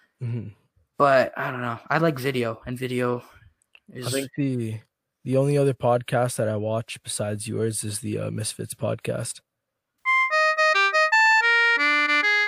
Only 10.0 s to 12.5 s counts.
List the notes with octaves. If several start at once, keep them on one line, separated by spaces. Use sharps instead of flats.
C6
D#5
D#5
G4
D#5
A5
A#4
D4
D4
G#4